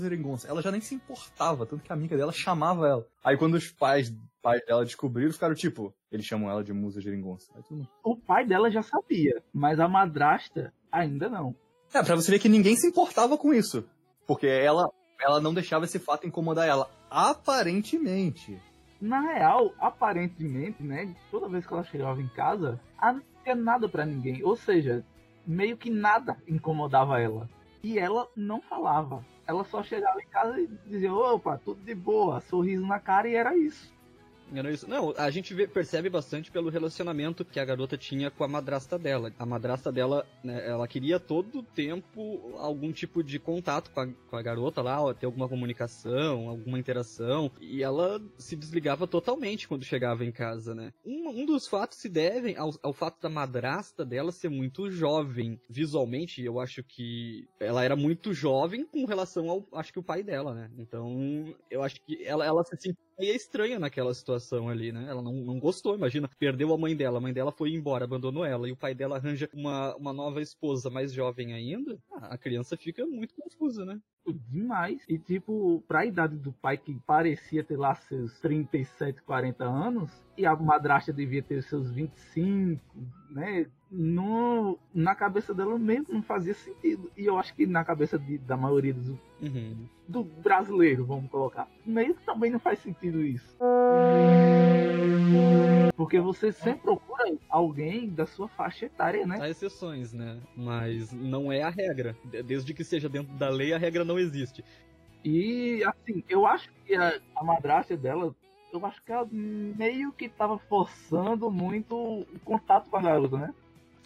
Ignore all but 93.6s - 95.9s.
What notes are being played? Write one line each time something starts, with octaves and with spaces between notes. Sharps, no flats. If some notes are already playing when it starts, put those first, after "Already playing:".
Already playing: B3
F3
B3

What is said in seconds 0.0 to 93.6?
Geringonça. Ela já nem se importava, tanto que a amiga dela chamava ela. Aí quando os pais, pais dela descobriram, ficaram tipo, eles chamam ela de Musa Geringonça. Mundo... O pai dela já sabia, mas a madrasta ainda não. É, pra você ver que ninguém se importava com isso. Porque ela, ela não deixava esse fato incomodar ela. Aparentemente. Na real, aparentemente, né, toda vez que ela chegava em casa, ela não tinha nada pra ninguém. Ou seja, meio que nada incomodava ela. E ela não falava. Ela só chegava em casa e dizia, opa, tudo de boa, sorriso na cara e era isso. Era isso. Não, a gente vê- percebe bastante pelo relacionamento que a garota tinha com a madrasta dela. A madrasta dela, né, ela queria todo tempo algum tipo de contato com a, com a garota lá, ter alguma comunicação, alguma interação. E ela se desligava totalmente quando chegava em casa, né? Um, um dos fatos se devem ao, ao fato da madrasta dela ser muito jovem. Visualmente, eu acho que ela era muito jovem com relação ao, acho que o pai dela, né? Então, eu acho que ela, ela se sentia meio estranha naquela situação ali, né? Ela não, não gostou, imagina. Perdeu a mãe dela, a mãe dela foi embora, abandonou ela, e o pai dela arranja uma, uma nova esposa mais jovem ainda. Ah, A criança fica muito confusa, né? Demais. E tipo, pra idade do pai que parecia ter lá seus 37, 40 anos, e a madrasta devia ter seus 25, né? No, na cabeça dela mesmo não fazia sentido. E eu acho que na cabeça de- da maioria dos, Uhum. do brasileiro, vamos colocar, que também não faz sentido isso.